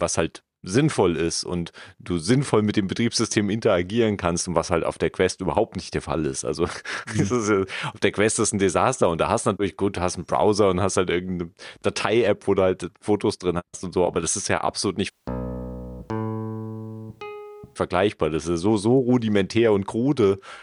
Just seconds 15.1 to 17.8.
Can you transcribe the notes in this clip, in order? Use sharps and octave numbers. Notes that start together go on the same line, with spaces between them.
B1
A2
G#4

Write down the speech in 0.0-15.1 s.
was halt sinnvoll ist und du sinnvoll mit dem Betriebssystem interagieren kannst und was halt auf der Quest überhaupt nicht der Fall ist. Also mhm. ist, auf der Quest ist ein Desaster und da hast du natürlich gut, hast einen Browser und hast halt irgendeine Datei-App, wo du halt Fotos drin hast und so, aber das ist ja absolut nicht